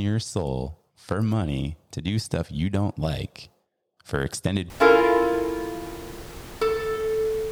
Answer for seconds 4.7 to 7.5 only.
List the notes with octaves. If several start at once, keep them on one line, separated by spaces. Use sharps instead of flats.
C#4 E4 F4 A4 A#4
A4